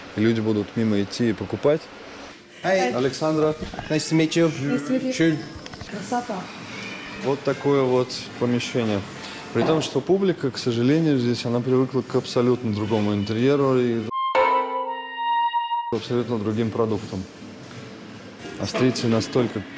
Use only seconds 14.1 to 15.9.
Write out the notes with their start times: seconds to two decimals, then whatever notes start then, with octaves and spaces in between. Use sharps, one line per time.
14.11 C6
14.35 C4 A4 A#4 B5
14.85 A#5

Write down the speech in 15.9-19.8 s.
абсолютно другим продуктам. Австрийцы настолько